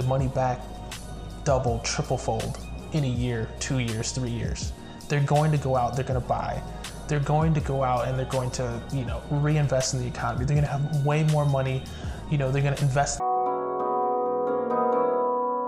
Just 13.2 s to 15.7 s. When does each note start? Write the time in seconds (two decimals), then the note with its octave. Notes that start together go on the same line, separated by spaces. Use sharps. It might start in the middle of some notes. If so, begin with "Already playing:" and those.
Already playing: E3 D#4 F#4
13.35 G#2
13.46 C#4 E4
13.57 G#2
13.79 E3 B3 D#4
14.03 E3
14.26 G#2
14.47 G#2 A#3 C#4
14.70 E3 B3 D#4
14.92 E3 C#4 E4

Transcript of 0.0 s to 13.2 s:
money back double, triple fold in a year, two years, three years. They're going to go out, they're gonna buy. They're going to go out and they're going to, you know, reinvest in the economy. They're gonna have way more money. You know, they're gonna invest